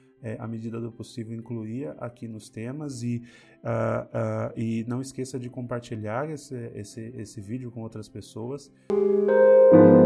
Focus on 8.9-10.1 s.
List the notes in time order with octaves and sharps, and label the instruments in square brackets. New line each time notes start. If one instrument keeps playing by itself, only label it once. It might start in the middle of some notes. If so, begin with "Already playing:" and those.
Already playing: [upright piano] G#3 [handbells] G4
[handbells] A#4 C5
[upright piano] G#2 F3 G#3 B3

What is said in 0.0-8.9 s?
é, à medida do possível, incluir aqui nos temas e, uh, uh, e não esqueça de compartilhar esse, esse, esse vídeo com outras pessoas.